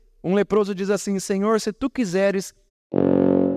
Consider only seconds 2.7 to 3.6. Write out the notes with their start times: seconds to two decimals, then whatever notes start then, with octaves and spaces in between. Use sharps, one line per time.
2.93 F#1